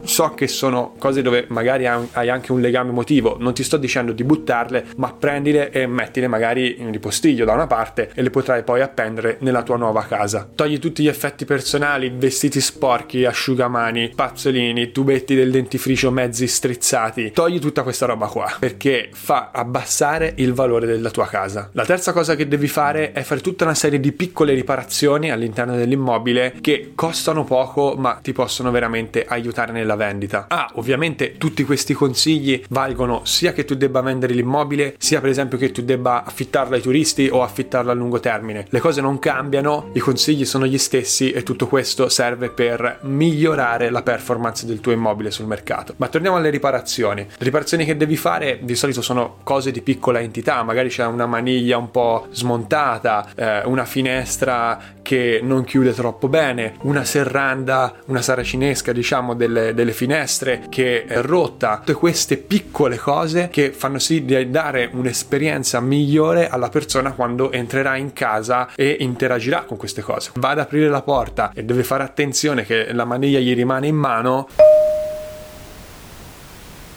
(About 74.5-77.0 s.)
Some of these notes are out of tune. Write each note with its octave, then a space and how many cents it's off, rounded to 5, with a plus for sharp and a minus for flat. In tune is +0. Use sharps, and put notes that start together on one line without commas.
D#5 -25